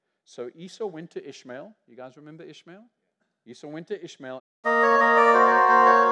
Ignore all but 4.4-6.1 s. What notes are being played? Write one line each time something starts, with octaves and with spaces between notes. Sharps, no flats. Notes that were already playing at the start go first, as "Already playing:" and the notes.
A#3 D#5
C#5
A#3 D#5
D5
F#4 C5
C#5
C5
A#3 C5
C#5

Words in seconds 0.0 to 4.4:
So Esau went to Ishmael. You guys remember Ishmael? Esau went to Ishmael